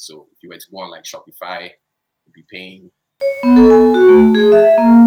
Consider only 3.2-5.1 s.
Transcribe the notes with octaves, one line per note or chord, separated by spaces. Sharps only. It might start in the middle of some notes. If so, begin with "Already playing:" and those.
C#5
B3
A4
G#5
F#4
A3
G#4
E5
A#3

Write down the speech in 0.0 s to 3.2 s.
So if you were to go on like Shopify, you'd be paying